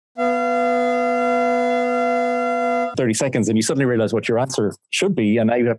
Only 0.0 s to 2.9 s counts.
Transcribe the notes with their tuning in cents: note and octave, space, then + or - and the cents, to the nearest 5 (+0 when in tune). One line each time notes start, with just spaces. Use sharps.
B3 +5 F5 -30